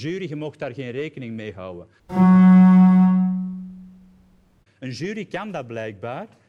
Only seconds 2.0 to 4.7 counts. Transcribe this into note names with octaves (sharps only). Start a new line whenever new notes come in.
F#3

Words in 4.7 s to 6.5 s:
Een jury kan dat blijkbaar,